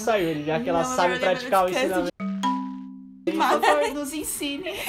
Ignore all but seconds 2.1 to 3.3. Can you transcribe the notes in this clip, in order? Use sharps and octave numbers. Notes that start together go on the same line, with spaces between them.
G3
C4 B5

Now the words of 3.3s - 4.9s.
demais. Favor, nos ensine.